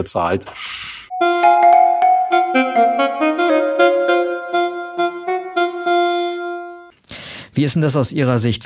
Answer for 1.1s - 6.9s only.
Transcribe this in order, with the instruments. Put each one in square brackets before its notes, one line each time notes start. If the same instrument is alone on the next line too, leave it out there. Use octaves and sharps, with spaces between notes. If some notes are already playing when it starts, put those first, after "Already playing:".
Already playing: [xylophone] F#5
[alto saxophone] F4
[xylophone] F5 G#5
F5
F#5
F#5
[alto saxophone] F4 [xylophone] F#5
[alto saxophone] C4
[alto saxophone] A#3 [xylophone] F5
[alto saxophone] C#4
D#4
F4
[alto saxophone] D#4 [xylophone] C#5
[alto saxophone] F4 [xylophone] C#5
[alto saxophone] F4 [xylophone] C5
[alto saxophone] F4
F4
F#4
F4
F4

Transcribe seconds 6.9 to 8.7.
Wie ist denn das aus Ihrer Sicht?